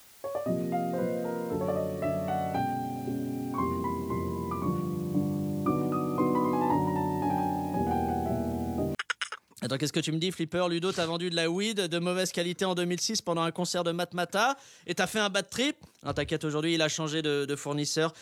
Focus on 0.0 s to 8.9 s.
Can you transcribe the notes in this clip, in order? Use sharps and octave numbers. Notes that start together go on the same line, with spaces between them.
C#5
D5
C3 F3 A#3 D#5
F5
C5
C3 F3 A#3 B4
A#4
F#2 D3 F#3 A4
C#5
D5
D#5
F#2 D3 F#3 E5
F#5
B2 G#3 C#4 G5
B2 G#3 C#4
C#6
F2 C3 E3 G3 A#3 C6
B5
F2 C3 E3 G3 A#3 C6
D6
G2 D3 F3 C#6
G2 D3 F3
D3 F#3 B3 D#4 D6
D#6
D3 F#3 B3 D#4 C6
B5
C6
G#5
A5
F#2 D3 F#3 A#5
A#5
A5
F#2 D3 F#3 G#5
G5
G#5
E2 B2 G3 A#3 G#5
F#5
G5
F#5
E2 B2 G3 A#3 E5
D3 G3 B3 E4 D#5